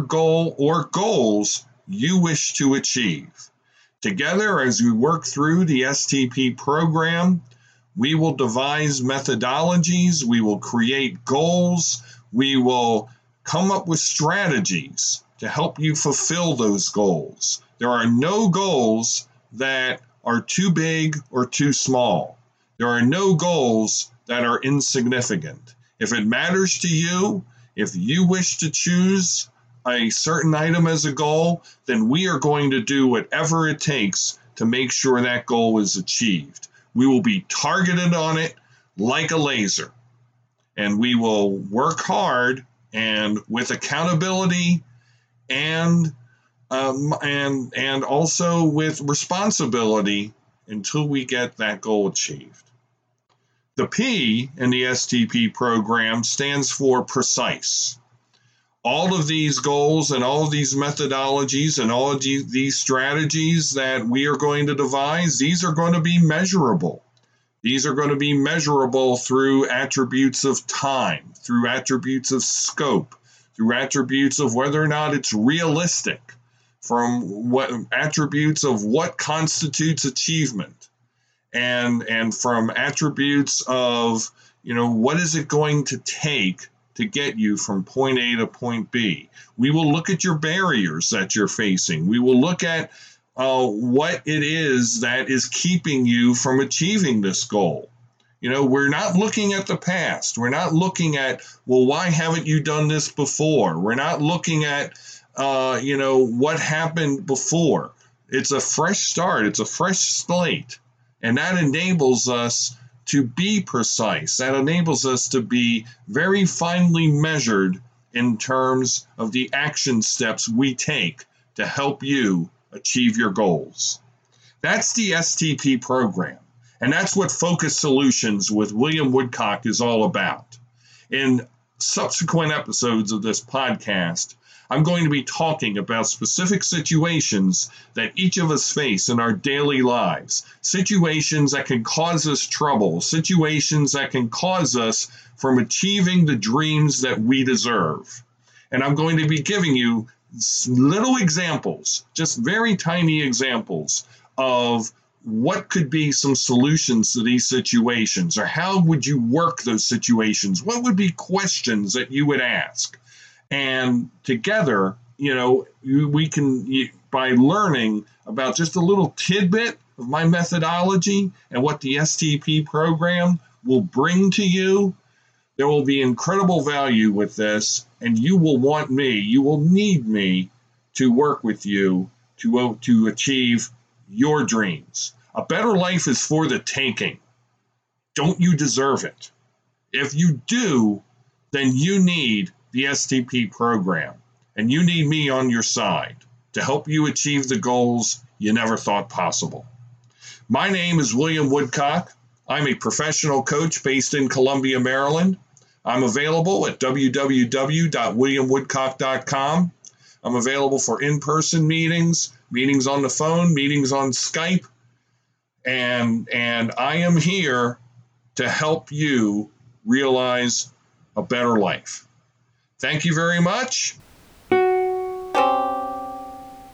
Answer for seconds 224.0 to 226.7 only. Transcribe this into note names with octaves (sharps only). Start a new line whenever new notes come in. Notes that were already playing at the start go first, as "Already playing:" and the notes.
F#4
C4 C#4 G4